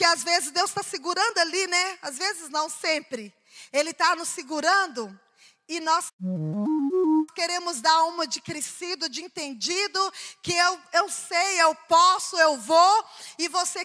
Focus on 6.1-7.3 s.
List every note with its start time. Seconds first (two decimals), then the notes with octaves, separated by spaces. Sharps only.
6.21 F#3
6.36 D#3
6.53 G#3
6.66 D#4
6.79 C#4
6.91 F#4
7.04 D#4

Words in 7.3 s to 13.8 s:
queremos dar uma de crescido, de entendido, que eu, eu sei, eu posso, eu vou, e você